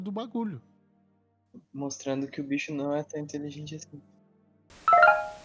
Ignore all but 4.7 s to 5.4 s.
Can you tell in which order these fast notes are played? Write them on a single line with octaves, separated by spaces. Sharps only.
E6 F5 D#5 F6 G#5